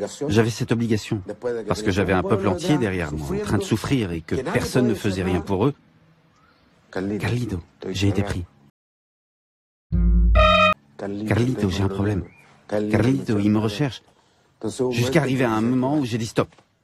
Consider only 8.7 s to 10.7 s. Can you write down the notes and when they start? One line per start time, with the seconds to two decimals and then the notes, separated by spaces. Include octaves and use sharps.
9.92 A1 F#2 F3
10.35 F#2 D#5 E5 D#6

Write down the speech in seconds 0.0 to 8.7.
j'avais cette obligation, parce que j'avais un peuple entier derrière moi, en train de souffrir et que personne ne faisait rien pour eux. Carlito, j'ai été pris.